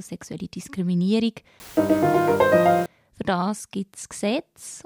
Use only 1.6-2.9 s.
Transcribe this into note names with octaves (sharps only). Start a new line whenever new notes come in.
G2 D#4
D#4
D#3 F4
F4
G2 A#4
C5
F3 D#5
F5